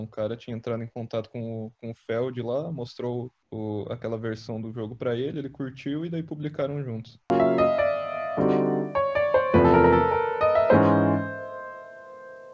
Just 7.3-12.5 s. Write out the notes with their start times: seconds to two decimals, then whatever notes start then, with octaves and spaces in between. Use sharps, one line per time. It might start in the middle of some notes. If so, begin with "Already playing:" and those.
Already playing: C#3 F#3 A#3 C#4 F4 F5
7.40 E5
7.58 D#5
7.78 D5
8.37 D3 G3 C4 D#4 F#4
8.95 C#5
9.15 D5
9.34 C5
9.54 E2 C3 F3 A3 B4
9.64 A4
9.74 A#4
9.84 A#4
9.93 A4
10.12 A#4
10.41 D#5
10.55 E5
10.70 G#2 E3 G#3 C#4 C5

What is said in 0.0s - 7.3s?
Um cara tinha entrado em contato com o, com o Feld lá, mostrou o, aquela versão do jogo para ele, ele curtiu e daí publicaram juntos.